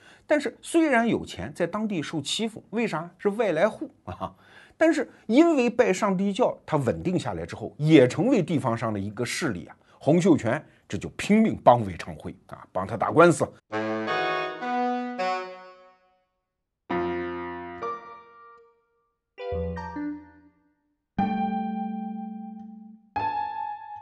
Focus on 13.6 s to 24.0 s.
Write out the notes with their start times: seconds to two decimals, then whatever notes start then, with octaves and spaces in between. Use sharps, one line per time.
13.73 A2
14.08 D#3 E3 D#4 F#4 G#4 C#5
14.62 B3
15.19 F#3
16.90 F2 F3
17.82 A#4 D6
19.38 G4 B4 F5
19.52 E2 F3
19.76 A5 A#5 D6 G6 A#6
19.96 D4
21.19 G3 A3 G5
23.16 G#5 A5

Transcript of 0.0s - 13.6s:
但是虽然有钱，在当地受欺负，为啥是外来户啊？但是因为拜上帝教，他稳定下来之后，也成为地方上的一个势力啊。洪秀全这就拼命帮韦昌辉啊，帮他打官司，